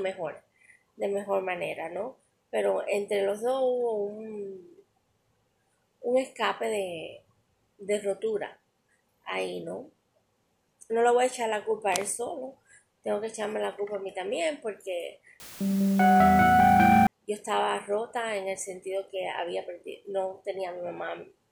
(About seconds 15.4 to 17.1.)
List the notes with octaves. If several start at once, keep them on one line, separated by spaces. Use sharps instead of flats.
G3
G3
G3 F#5
E2 E5
A2 F#5
G3 G5
A2 G5